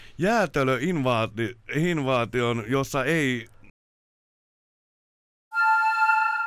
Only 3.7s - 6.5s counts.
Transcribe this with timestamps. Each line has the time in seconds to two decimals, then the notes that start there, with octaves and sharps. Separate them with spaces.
5.53 A5 F6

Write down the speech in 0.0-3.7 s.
jäätelöinvaation, jossa ei